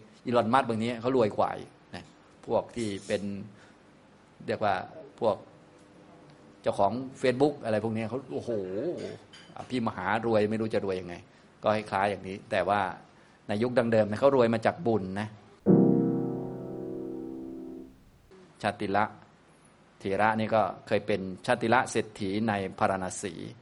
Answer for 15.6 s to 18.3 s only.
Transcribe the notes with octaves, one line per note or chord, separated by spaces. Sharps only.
C3 E3 F#3 G3 A#3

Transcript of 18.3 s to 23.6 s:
ชาติละเทระนี่ก็เคยเป็นชาติละเศรษฐีในพาราณสี